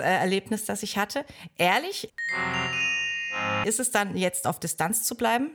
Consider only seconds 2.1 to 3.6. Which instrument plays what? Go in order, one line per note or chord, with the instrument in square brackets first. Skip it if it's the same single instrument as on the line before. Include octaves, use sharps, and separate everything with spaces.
[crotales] A#6
[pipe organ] F2 C3 F#3 C4 [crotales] C7
[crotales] F7
D#7
F7
[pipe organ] G#2 F3 C4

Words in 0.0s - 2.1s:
äh, Erlebnis, das ich hatte. Ehrlich